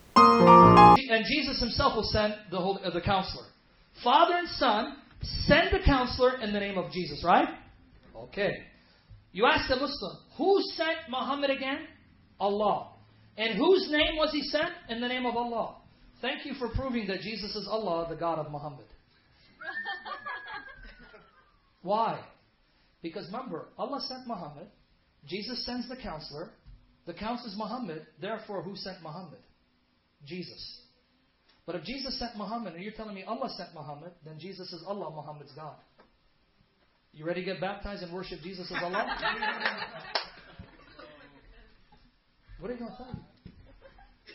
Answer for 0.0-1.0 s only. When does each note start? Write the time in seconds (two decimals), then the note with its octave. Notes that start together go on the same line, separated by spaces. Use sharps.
0.16 A#3 C6 D#6
0.40 F3
0.47 A#5 D6
0.62 A#1
0.77 G#5 C6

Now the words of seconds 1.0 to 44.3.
and Jesus Himself will send the Holy, uh, the Counselor. Father and Son send the Counselor in the name of Jesus, right? Okay. You ask the Muslim, who sent Muhammad again? Allah. And whose name was he sent? In the name of Allah. Thank you for proving that Jesus is Allah, the God of Muhammad. Why? Because remember, Allah sent Muhammad, Jesus sends the counselor, the counselor is Muhammad, therefore who sent Muhammad? Jesus. But if Jesus sent Muhammad and you're telling me Allah sent Muhammad, then Jesus is Allah, Muhammad's God. You ready to get baptized and worship Jesus as Allah? what are you going to tell you?